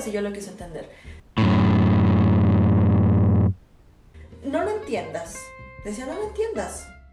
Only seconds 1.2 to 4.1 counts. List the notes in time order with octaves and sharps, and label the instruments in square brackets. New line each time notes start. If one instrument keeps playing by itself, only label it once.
[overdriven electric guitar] F#2 A2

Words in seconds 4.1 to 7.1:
no lo entiendas. Decía, no lo entiendas,